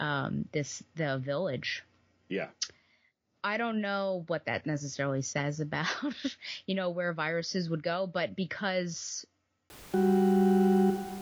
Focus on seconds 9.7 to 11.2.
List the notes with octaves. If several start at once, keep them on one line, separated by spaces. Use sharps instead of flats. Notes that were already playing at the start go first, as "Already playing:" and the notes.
G3 F#4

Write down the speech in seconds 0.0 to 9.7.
Um this the village Yeah. I don't know what that necessarily says about, you know, where viruses would go, but because